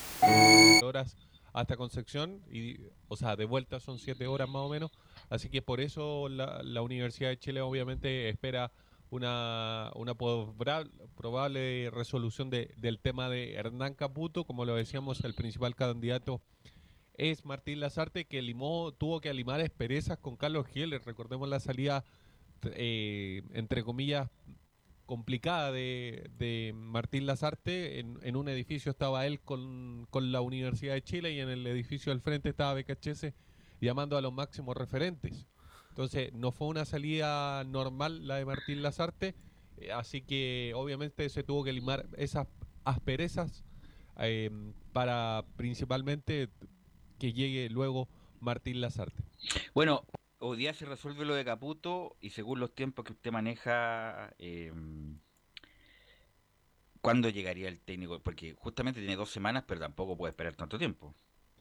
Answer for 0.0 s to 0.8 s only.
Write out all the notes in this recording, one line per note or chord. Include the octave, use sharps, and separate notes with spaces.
A2 D#3 F#5 C#7